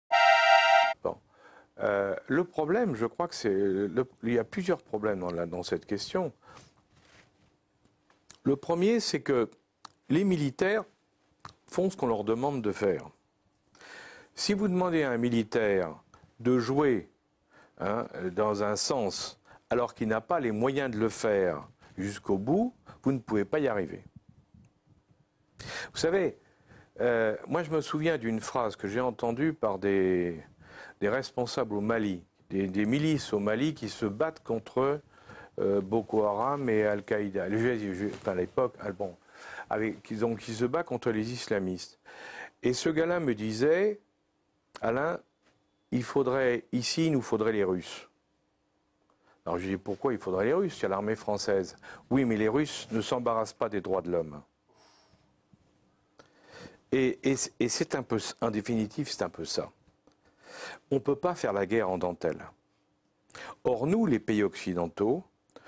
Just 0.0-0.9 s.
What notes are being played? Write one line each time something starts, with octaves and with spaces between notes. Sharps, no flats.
E5 F5 G5 A#5